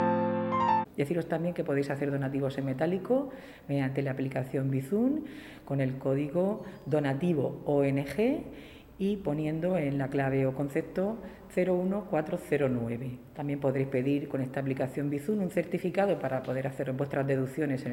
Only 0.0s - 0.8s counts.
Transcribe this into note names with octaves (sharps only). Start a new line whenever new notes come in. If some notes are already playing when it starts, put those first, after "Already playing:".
Already playing: A2 F3 C4 A5
C6
A#5
A5